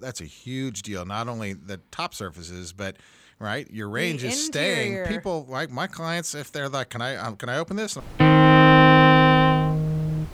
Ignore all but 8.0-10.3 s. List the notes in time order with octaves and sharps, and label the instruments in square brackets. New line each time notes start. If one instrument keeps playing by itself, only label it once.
[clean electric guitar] D#3 [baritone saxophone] C4